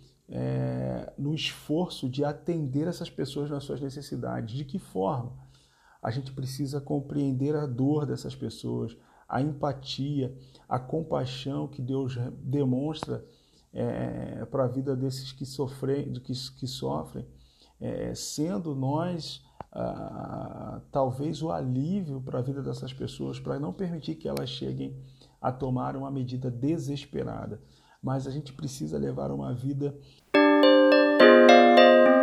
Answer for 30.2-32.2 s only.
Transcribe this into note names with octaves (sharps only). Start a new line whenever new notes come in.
D4 G4 D5
C5
D5
B3 F4 G#4 C5 D#5
D5 F5
C5 D#5
C4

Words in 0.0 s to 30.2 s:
é, no esforço de atender essas pessoas nas suas necessidades. De que forma? A gente precisa compreender a dor dessas pessoas, a empatia, a compaixão que Deus demonstra é, para a vida desses que sofrem, que, que sofrem é, sendo nós ah, talvez o alívio para a vida dessas pessoas, para não permitir que elas cheguem a tomar uma medida desesperada. Mas a gente precisa levar uma vida